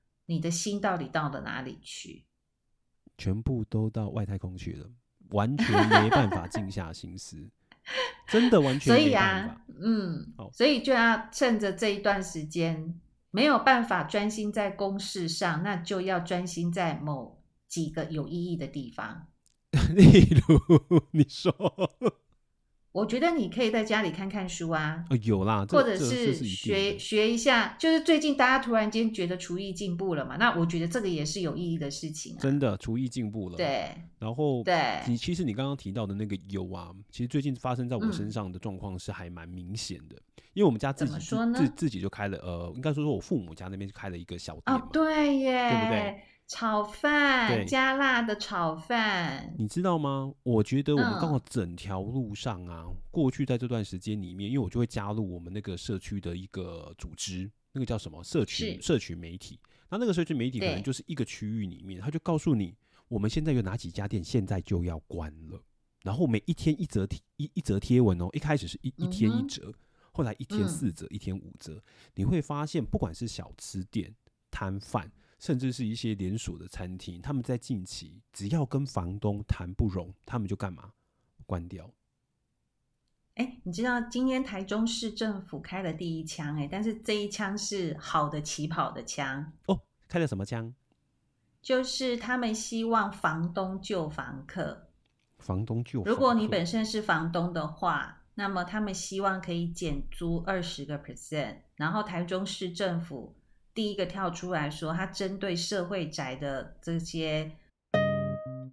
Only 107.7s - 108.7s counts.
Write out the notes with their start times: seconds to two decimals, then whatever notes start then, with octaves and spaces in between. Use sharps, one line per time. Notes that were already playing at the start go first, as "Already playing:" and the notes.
107.94 G2 C#3 G3 D#5
108.46 C3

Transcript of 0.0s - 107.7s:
你的心到底到了哪里去？全部都到外太空去了，完全没办法静下心思，真的完全。所以啊，嗯，所以就要趁着这一段时间，没有办法专心在公事上，那就要专心在某几个有意义的地方。例如，你说。我觉得你可以在家里看看书啊，哦、有啦，或者是学学一下，就是最近大家突然间觉得厨艺进步了嘛，那我觉得这个也是有意义的事情啊。真的，厨艺进步了。对，然后对，你其实你刚刚提到的那个油啊，其实最近发生在我身上的状况是还蛮明显的，嗯、因为我们家自己自自己就开了，呃，应该说说我父母家那边就开了一个小店嘛，哦，对耶，对不对？炒饭加辣的炒饭，你知道吗？我觉得我们刚好整条路上啊，嗯、过去在这段时间里面，因为我就会加入我们那个社区的一个组织，那个叫什么？社群社群媒体。那那个社区媒体可能就是一个区域里面，他就告诉你我们现在有哪几家店现在就要关了，然后每一天一则贴一一则贴文哦，一开始是一一天一折，嗯、后来一天四折，嗯、一天五折，你会发现不管是小吃店摊贩。甚至是一些连锁的餐厅，他们在近期只要跟房东谈不拢，他们就干嘛？关掉。哎、欸，你知道今天台中市政府开了第一枪哎，但是这一枪是好的起跑的枪哦。开了什么枪？就是他们希望房东救房客。房东救房客。如果你本身是房东的话，那么他们希望可以减租二十个 percent，然后台中市政府。第一个跳出来说，他针对社会宅的这些